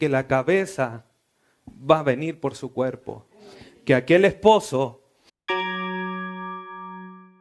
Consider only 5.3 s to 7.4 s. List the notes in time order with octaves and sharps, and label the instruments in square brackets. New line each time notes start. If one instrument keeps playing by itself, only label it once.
[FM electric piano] F#3 A#5 D6 G#6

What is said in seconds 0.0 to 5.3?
que la cabeza va a venir por su cuerpo. Que aquel esposo